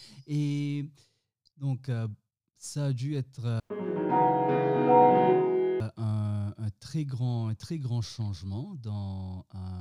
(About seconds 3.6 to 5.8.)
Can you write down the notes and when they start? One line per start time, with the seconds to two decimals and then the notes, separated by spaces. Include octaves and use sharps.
3.70 G#3 G#4
3.79 F#3
3.87 E3
3.96 D#3 F#3
4.09 C#3 E3 B4 F#5 A#5
4.48 C#3 E3 G#4
4.74 B2 D#3
4.87 B4 F#5 A#5
5.01 G#3
5.09 F#3
5.15 E3 G#3
5.27 F#4